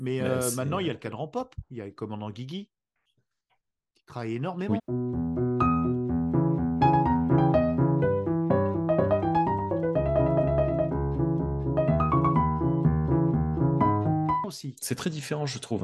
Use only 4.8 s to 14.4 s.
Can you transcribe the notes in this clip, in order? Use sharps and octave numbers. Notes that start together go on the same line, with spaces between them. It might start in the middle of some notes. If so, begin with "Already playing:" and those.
B2
E2
B2
E2 D#6
B2
E2
C#3 E3
E2
C#3 E3 G#5
G#5
E2 A#5
C#3 E3
G5
E2 D#5
C#3 E3
G2 B4
E3
G2 C#5
E3
D#5
G2 C#5
D#5
E3 G5
G#5
G2 A#5
A#5
E3 C#5
B4
C#2 D#5
E5
C#3 E3 D#5
E5
D#5
C#2 E5
D#5
C#3 E3 E5
D#5
C#2
C#3 E3
C#2
C#3 E3
D#5
D#2 E5
D#6
C#3 E3 C#6
C#6
D#2 B5
C#3 E3
D#2
C#3 E3
D#2
C#3 E3
G#2 B5
D#3
B5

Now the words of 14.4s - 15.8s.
aussi. C'est très différent, je trouve.